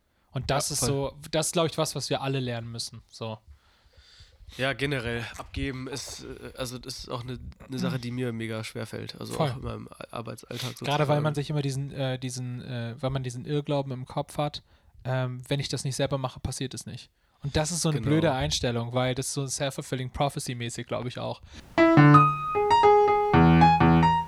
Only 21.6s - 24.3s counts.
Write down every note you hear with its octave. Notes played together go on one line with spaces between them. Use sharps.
E4
D3
D#6
G#4
A#5
G#4
G#4
E2
G#5
E2
A#5